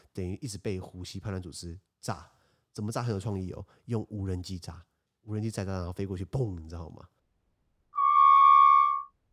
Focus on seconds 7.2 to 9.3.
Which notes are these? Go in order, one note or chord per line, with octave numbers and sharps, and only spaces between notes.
C#6 D6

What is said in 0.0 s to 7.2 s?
等于一直被胡西叛乱组织炸。怎么炸很有创意哦？用无人机炸，无人机炸炸，然后飞过去，嘣，你知道吗？